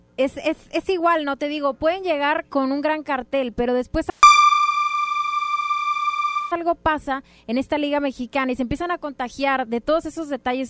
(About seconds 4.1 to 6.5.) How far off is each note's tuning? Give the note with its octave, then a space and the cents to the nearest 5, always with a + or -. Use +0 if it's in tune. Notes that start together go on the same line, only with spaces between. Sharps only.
D6 +10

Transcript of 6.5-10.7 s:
algo pasa en esta liga mexicana y se empiezan a contagiar de todos esos detalles